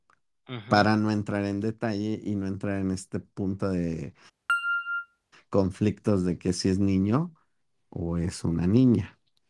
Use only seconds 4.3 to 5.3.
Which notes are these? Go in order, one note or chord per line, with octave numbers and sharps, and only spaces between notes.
F6